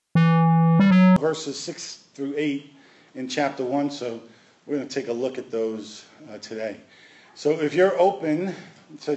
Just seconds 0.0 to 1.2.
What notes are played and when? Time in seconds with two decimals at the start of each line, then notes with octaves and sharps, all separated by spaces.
0.15 E3
0.79 G3
0.91 F#3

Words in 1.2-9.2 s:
verses 6 through 8 in chapter 1, so we're going to take a look at those uh, today. So if you're open to